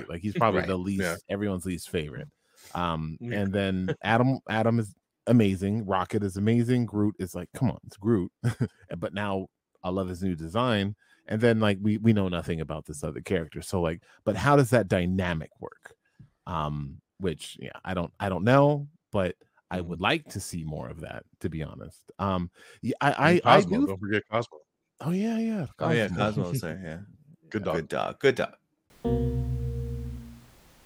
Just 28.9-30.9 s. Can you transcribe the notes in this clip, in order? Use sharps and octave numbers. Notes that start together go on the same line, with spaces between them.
C2 B2 A#3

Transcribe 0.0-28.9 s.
Yeah. Like he's probably Right. the least Yeah. everyone's least favorite. Um, Yeah. and then Adam Adam is amazing. Rocket is amazing. Groot is like, come on, it's Groot. but now I love his new design. And then like we we know nothing about this other character. So like, but how does that dynamic work? Um, which yeah, I don't I don't know, but I would like to see more of that, to be honest. Um, yeah, I I, I do. don't forget Cosmo. Oh yeah, yeah. oh yeah, Cosmo. Cosmo's there. Yeah, Good dog. good dog, good dog.